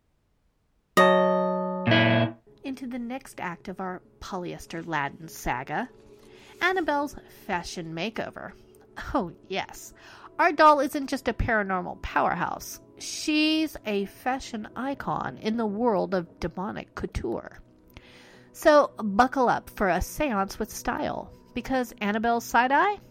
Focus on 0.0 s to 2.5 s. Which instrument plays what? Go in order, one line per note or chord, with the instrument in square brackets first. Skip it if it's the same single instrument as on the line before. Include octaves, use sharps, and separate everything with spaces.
[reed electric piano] F#3 C#5 A5 [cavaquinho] D#5
[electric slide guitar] A#2 E4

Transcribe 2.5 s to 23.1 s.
into the next act of our polyester Latin saga Annabelle's fashion makeover. Oh, yes, our doll isn't just a paranormal powerhouse, she's a fashion icon in the world of demonic couture. So, buckle up for a seance with style, because Annabelle's side eye?